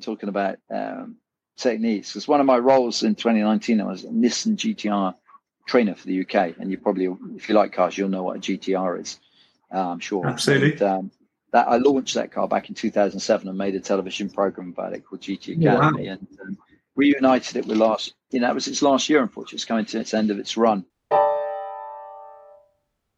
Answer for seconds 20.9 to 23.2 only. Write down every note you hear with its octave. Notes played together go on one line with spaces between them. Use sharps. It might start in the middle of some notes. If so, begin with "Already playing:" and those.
A4 D5 D#5 G5 A5 B5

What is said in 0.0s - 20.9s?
talking about um, techniques. Because one of my roles in 2019, I was a Nissan GTR trainer for the UK, and you probably, if you like cars, you'll know what a GTR is. Uh, I'm sure. Absolutely. And, um, that I launched that car back in 2007 and made a television program about it called GT Academy, wow. and um, reunited it with last. You know, it was its last year. Unfortunately, it's coming to its end of its run.